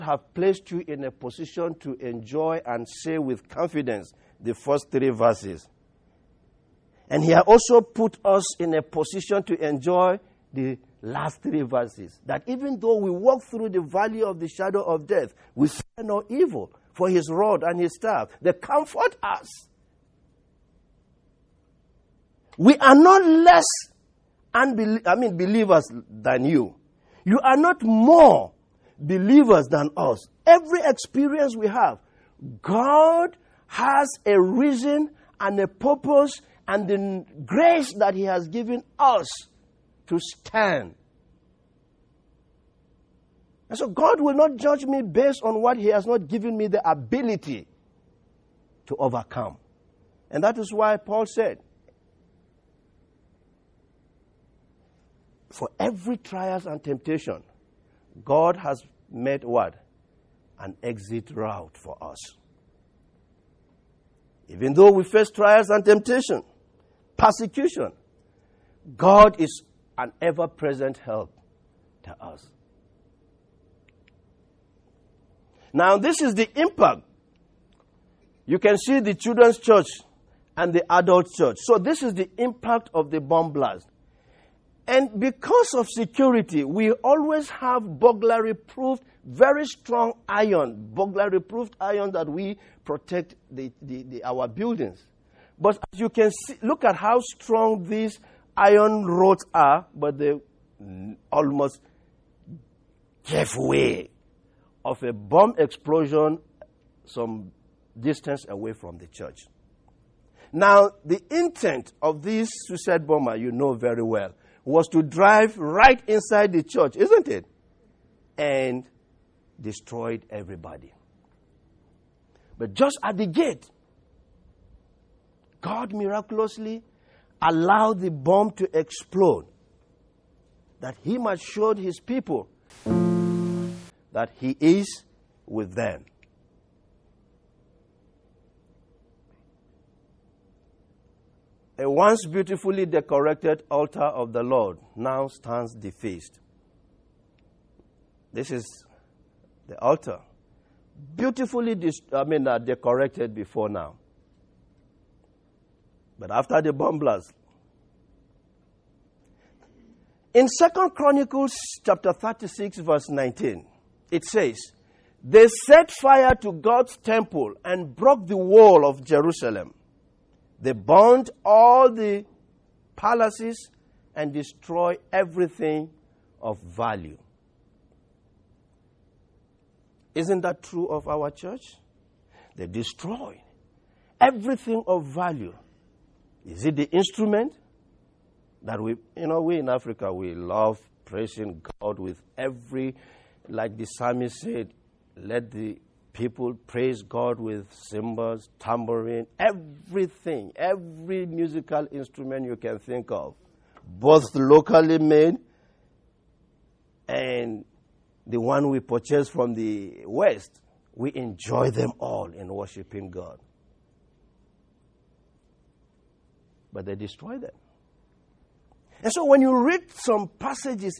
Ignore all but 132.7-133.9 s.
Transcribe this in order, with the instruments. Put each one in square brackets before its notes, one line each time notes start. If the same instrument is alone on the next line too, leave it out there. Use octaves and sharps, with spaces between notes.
[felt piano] A2 F3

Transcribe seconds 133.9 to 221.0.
that he is with them. A once beautifully decorated altar of the Lord now stands defaced. This is the altar. Beautifully I mean, uh, decorated before now. But after the bomb blast, in Second Chronicles chapter 36, verse 19, it says, They set fire to God's temple and broke the wall of Jerusalem. They burned all the palaces and destroyed everything of value. Isn't that true of our church? They destroyed everything of value Is it the instrument that we, you know, we in Africa, we love praising God with every, like the psalmist said, let the people praise God with cymbals, tambourine, everything, every musical instrument you can think of, both locally made and the one we purchase from the West. We enjoy them all in worshiping God. But they destroy them. And so when you read some passages